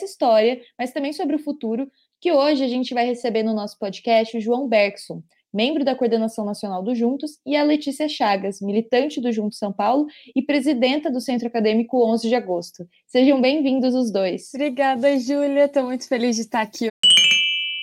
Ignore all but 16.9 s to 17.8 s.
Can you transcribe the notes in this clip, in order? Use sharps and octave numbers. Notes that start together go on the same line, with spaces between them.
F#7
G7
D7
E7
D7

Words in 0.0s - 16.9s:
história, mas também sobre o futuro, que hoje a gente vai receber no nosso podcast o João Bergson, membro da coordenação nacional do Juntos, e a Letícia Chagas, militante do Juntos São Paulo e presidenta do Centro Acadêmico 11 de Agosto. Sejam bem-vindos os dois. Obrigada, Júlia. Estou muito feliz de estar aqui